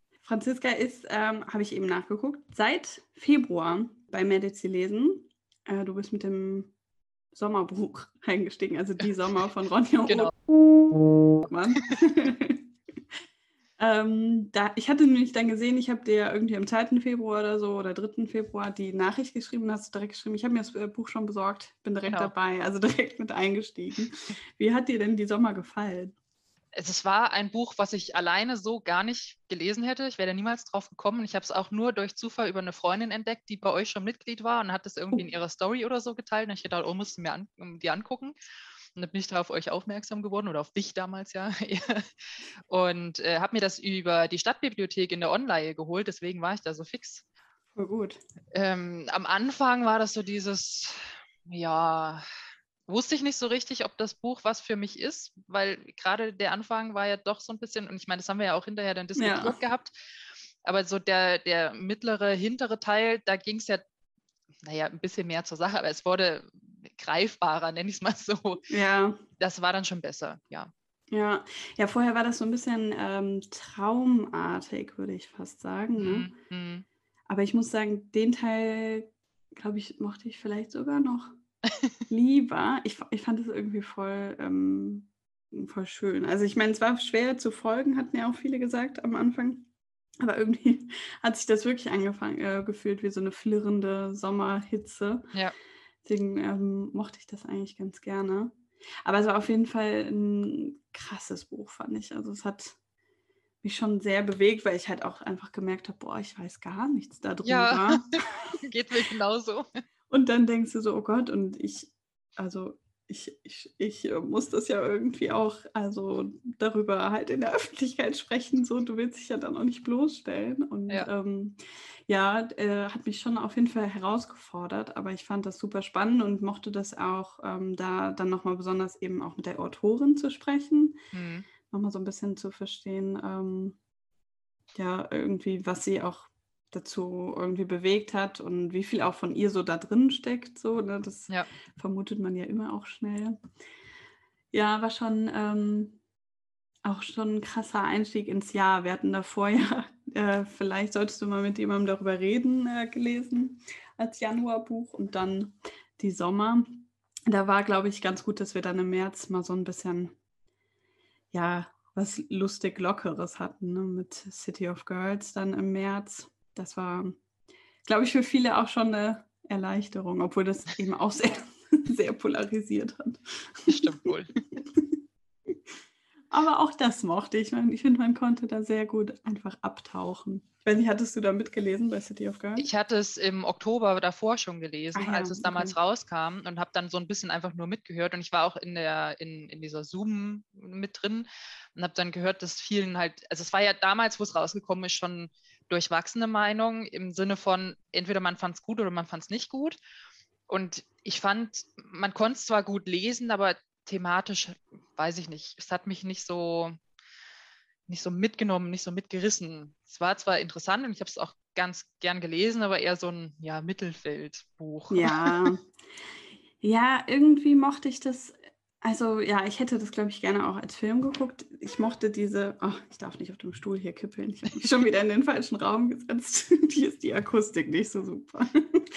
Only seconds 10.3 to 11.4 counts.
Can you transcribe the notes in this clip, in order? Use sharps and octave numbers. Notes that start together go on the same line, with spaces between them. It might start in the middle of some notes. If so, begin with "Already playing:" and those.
D#4
D#3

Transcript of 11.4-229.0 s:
Othmann. ähm, da, ich hatte nämlich dann gesehen, ich habe dir irgendwie am 2. Februar oder so oder 3. Februar die Nachricht geschrieben, hast du direkt geschrieben, ich habe mir das äh, Buch schon besorgt, bin direkt genau. dabei, also direkt mit eingestiegen. Wie hat dir denn die Sommer gefallen? Es war ein Buch, was ich alleine so gar nicht gelesen hätte. Ich wäre niemals drauf gekommen. Ich habe es auch nur durch Zufall über eine Freundin entdeckt, die bei euch schon Mitglied war und hat es irgendwie in ihrer Story oder so geteilt. Und ich dachte, oh, musst du mir an, die angucken. Und dann bin ich da auf euch aufmerksam geworden oder auf dich damals ja. und äh, habe mir das über die Stadtbibliothek in der Online geholt. Deswegen war ich da so fix. Voll gut. Ähm, am Anfang war das so dieses, ja, wusste ich nicht so richtig, ob das Buch was für mich ist, weil gerade der Anfang war ja doch so ein bisschen, und ich meine, das haben wir ja auch hinterher dann diskutiert ja. gehabt, aber so der, der mittlere, hintere Teil, da ging es ja, naja, ein bisschen mehr zur Sache, aber es wurde greifbarer, nenne ich es mal so. Ja. Das war dann schon besser, ja. Ja, ja, vorher war das so ein bisschen ähm, traumartig, würde ich fast sagen. Ne? Mhm. Aber ich muss sagen, den Teil, glaube ich, mochte ich vielleicht sogar noch lieber. Ich, ich fand es irgendwie voll, ähm, voll schön. Also ich meine, es war schwer zu folgen, hatten ja auch viele gesagt am Anfang. Aber irgendwie hat sich das wirklich angefangen, äh, gefühlt wie so eine flirrende Sommerhitze. Ja. Deswegen ähm, mochte ich das eigentlich ganz gerne. Aber es war auf jeden Fall ein krasses Buch, fand ich. Also es hat mich schon sehr bewegt, weil ich halt auch einfach gemerkt habe, boah, ich weiß gar nichts darüber. Ja, geht mir genauso. Und dann denkst du so, oh Gott, und ich, also ich, ich, ich muss das ja irgendwie auch, also darüber halt in der Öffentlichkeit sprechen, so, du willst dich ja dann auch nicht bloßstellen. Und ja, ähm, ja äh, hat mich schon auf jeden Fall herausgefordert, aber ich fand das super spannend und mochte das auch, ähm, da dann nochmal besonders eben auch mit der Autorin zu sprechen, mhm. nochmal so ein bisschen zu verstehen, ähm, ja, irgendwie, was sie auch dazu irgendwie bewegt hat und wie viel auch von ihr so da drin steckt. So, ne? Das ja. vermutet man ja immer auch schnell. Ja, war schon ähm, auch schon ein krasser Einstieg ins Jahr. Wir hatten davor ja, äh, vielleicht solltest du mal mit jemandem darüber reden, äh, gelesen als Januarbuch und dann die Sommer. Da war, glaube ich, ganz gut, dass wir dann im März mal so ein bisschen, ja, was lustig Lockeres hatten, ne? mit City of Girls dann im März das war, glaube ich, für viele auch schon eine Erleichterung, obwohl das eben auch sehr, sehr polarisiert hat. Stimmt wohl. Aber auch das mochte ich. Ich finde, man konnte da sehr gut einfach abtauchen. Ich weiß nicht, hattest du da mitgelesen bei City of Girls? Ich hatte es im Oktober davor schon gelesen, ah, als es damals okay. rauskam und habe dann so ein bisschen einfach nur mitgehört. Und ich war auch in, der, in, in dieser Zoom mit drin und habe dann gehört, dass vielen halt, also es war ja damals, wo es rausgekommen ist, schon durchwachsene Meinung im Sinne von, entweder man fand es gut oder man fand es nicht gut. Und ich fand, man konnte es zwar gut lesen, aber thematisch, weiß ich nicht, es hat mich nicht so, nicht so mitgenommen, nicht so mitgerissen. Es war zwar interessant und ich habe es auch ganz gern gelesen, aber eher so ein ja, Mittelfeldbuch. Ja. ja, irgendwie mochte ich das. Also ja, ich hätte das, glaube ich, gerne auch als Film geguckt. Ich mochte diese, oh, ich darf nicht auf dem Stuhl hier kippeln. Ich habe mich schon wieder in den falschen Raum gesetzt. Hier ist die Akustik nicht so super.